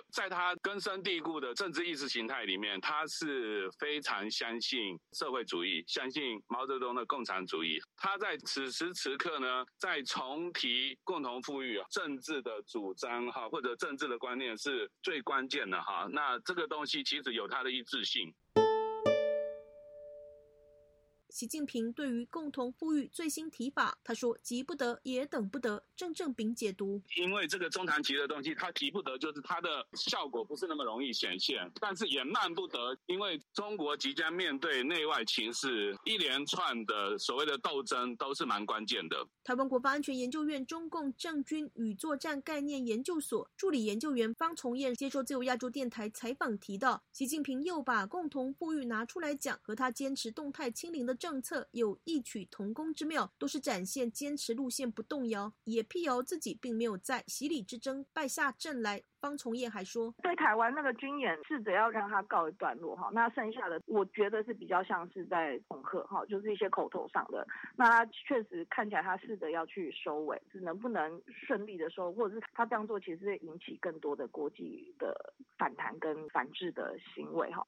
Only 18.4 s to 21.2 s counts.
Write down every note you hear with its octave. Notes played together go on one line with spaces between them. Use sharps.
A4
D5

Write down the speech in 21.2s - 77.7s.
习近平对于共同富裕最新提法，他说急不得也等不得。郑正炳解读，因为这个中长期的东西，它急不得，就是它的效果不是那么容易显现，但是也慢不得，因为中国即将面对内外情势一连串的所谓的斗争，都是蛮关键的。台湾国防安全研究院中共政军军与作战概念研究所助理研究员方从彦接受自由亚洲电台采访提到，习近平又把共同富裕拿出来讲，和他坚持动态清零的政策有异曲同工之妙，都是展现坚持路线不动摇，也辟谣自己并没有在洗礼之争败下阵来。方从业还说，对台湾那个军演试着要让他告一段落哈，那剩下的我觉得是比较像是在恐吓哈，就是一些口头上的。那他确实看起来他试着要去收尾，是能不能顺利的收，或者是他这样做其实会引起更多的国际的反弹跟反制的行为哈。